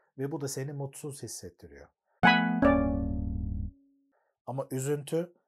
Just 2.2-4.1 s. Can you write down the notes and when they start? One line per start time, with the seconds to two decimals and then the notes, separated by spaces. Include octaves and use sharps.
2.23 F3 A3 B3 F#5 G#5 B5
2.62 D1 G2 A#3 C#4 D5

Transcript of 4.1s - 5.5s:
Ama üzüntü